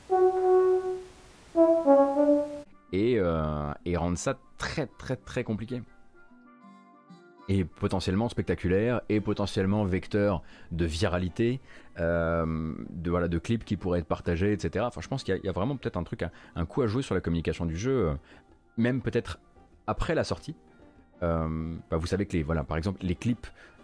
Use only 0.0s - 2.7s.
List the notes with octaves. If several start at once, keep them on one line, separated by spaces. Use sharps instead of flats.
F#4
F#4
E4
C#4
D4